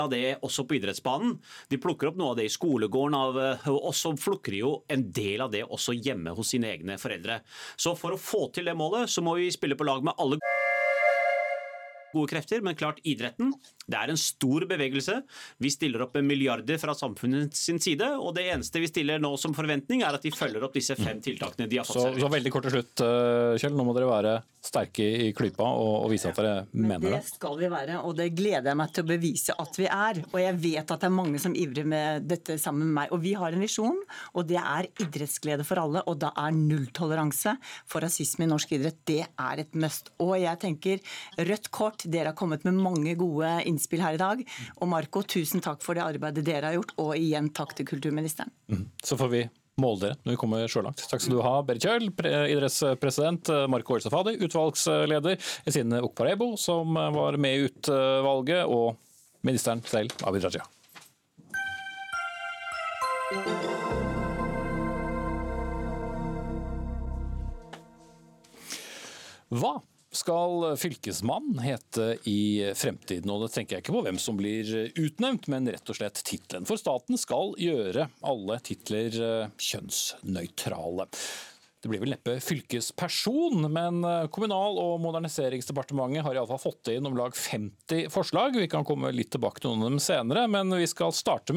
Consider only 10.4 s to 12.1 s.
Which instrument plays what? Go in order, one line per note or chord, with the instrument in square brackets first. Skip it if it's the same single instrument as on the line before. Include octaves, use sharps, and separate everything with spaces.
[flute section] C#5 D5 F5 G#6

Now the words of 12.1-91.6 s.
gode krefter, men klart idretten det er en stor bevegelse. Vi stiller opp milliarder fra samfunnet sin side, og det eneste vi stiller nå som forventning, er at de følger opp disse fem tiltakene de har fått så, så veldig kort til slutt, eh, Kjell. Nå må dere være sterke i klypa og, vise at dere Men mener det. Det skal vi være, og det gleder jeg meg til å bevise at vi er. Og jeg vet at det er mange som ivrer med dette sammen med meg. Og vi har en visjon, og det er idrettsglede for alle. Og da er nulltoleranse for rasisme i norsk idrett, det er et must. Og jeg tenker rødt kort, dere har kommet med mange gode innspill her i dag. Og Marco, tusen takk for det arbeidet dere har gjort, og igjen takk til kulturministeren. Mm. Så får vi måle dere når vi kommer så langt. Takk skal du ha, Berit Kjøll, idrettspresident, Marco Elsafadi, utvalgsleder, Esine Okparebo, som var med i utvalget, og ministeren selv, Abid Raja. Hva skal fylkesmann hete i fremtiden? Og det tenker jeg ikke på hvem som blir utnevnt, men rett og slett tittelen. For staten skal gjøre alle titler eh, kjønnsnøytrale. Det blir vel neppe fylkesperson, men eh, Kommunal- og moderniseringsdepartementet har iallfall fått inn om lag 50 forslag. Vi kan komme litt tilbake til noen av dem senere, men vi skal starte